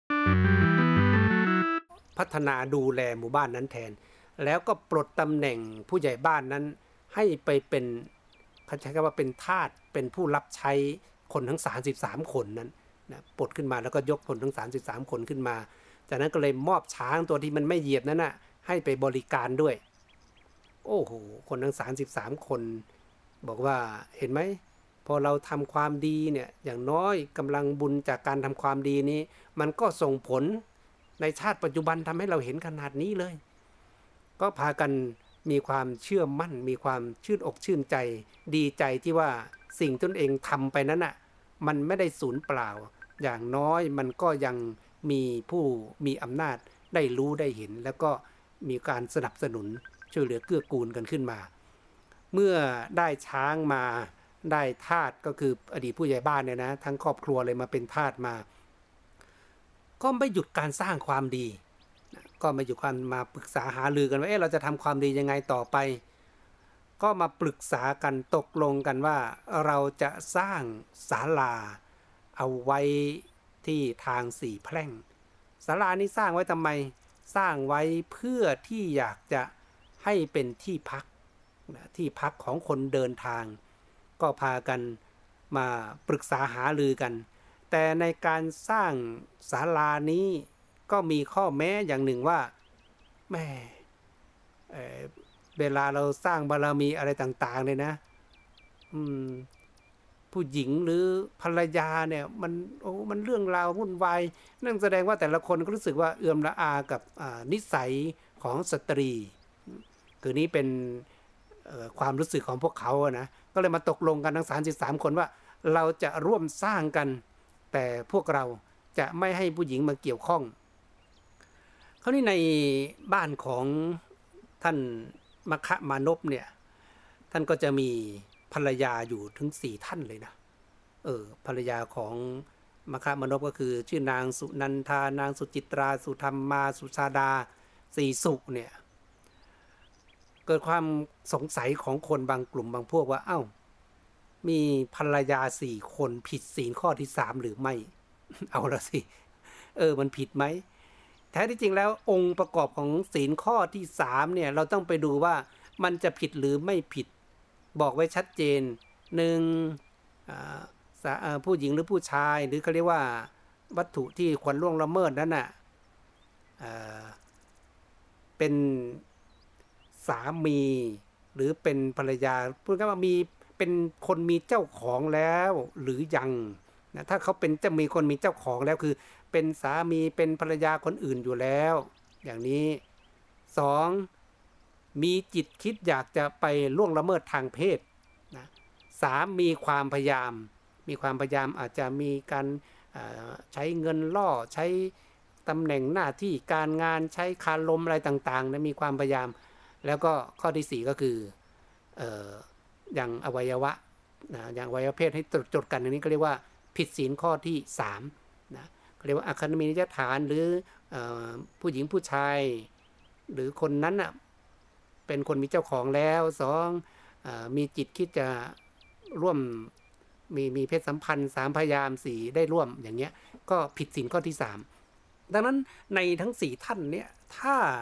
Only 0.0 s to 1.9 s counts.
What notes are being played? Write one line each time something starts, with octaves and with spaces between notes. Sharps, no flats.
D4
F#2
G3
E3
B3
G2
A3
F#3
E4